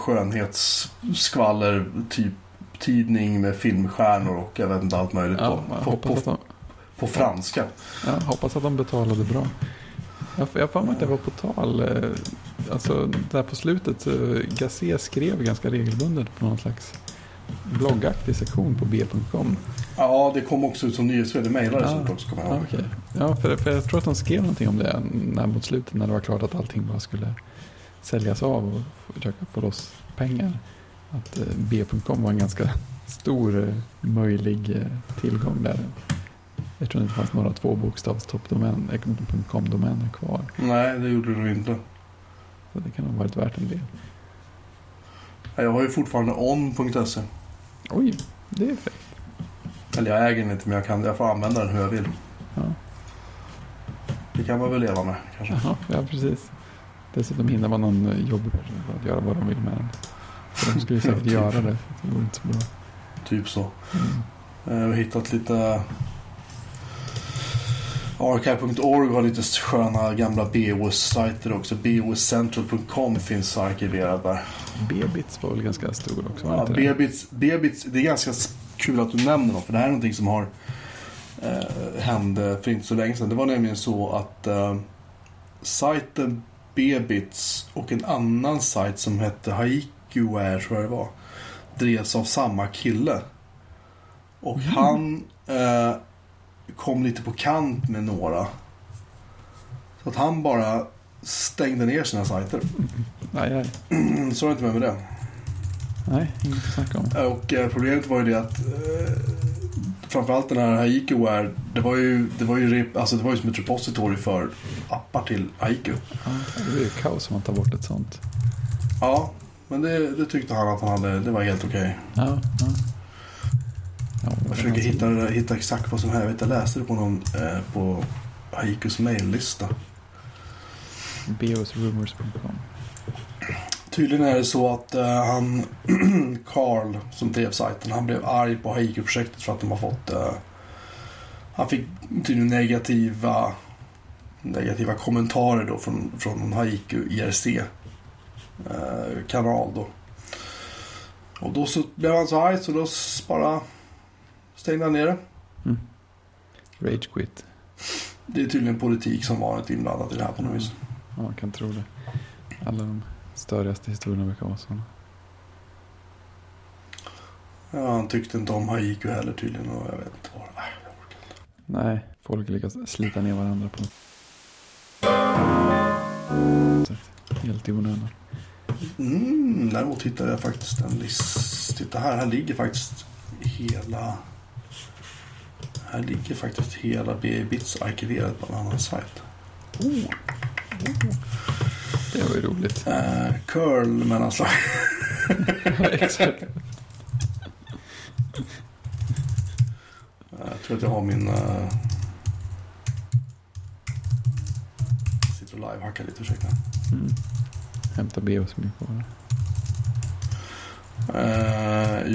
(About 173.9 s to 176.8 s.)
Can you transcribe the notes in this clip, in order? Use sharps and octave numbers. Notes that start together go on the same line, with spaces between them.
G#3 C4 B4 D5
F2 A#2 D#3 G#3 A#3
C#5 C6 A6
D2 B3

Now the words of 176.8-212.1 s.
sätt. Helt i onödan. Mm, däremot hittade jag faktiskt en list. Titta här, här ligger faktiskt hela... Här ligger faktiskt hela B-bits arkiverat på en annan sajt. Det var ju roligt. Uh, curl mellanslag. Exakt. Jag tror att jag har min... Uh... Sitter och live-hackar lite, ursäkta. Mm. Hämta BOs mjukvara. Uh,